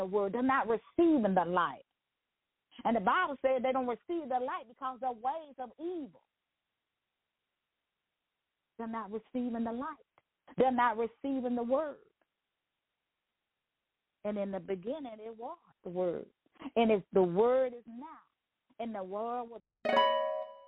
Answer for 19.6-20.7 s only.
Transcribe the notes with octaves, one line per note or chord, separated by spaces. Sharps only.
C#5 D#5 F#5 B5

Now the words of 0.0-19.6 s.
word. They're not receiving the light. And the Bible said they don't receive the light because they're ways of evil. They're not receiving the light. They're not receiving the word. And in the beginning, it was the word. And if the word is now, and the word will